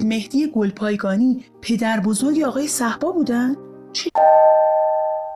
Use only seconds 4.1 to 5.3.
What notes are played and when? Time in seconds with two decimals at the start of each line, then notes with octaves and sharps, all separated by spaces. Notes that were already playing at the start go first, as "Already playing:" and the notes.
4.15 D#5 G5 A5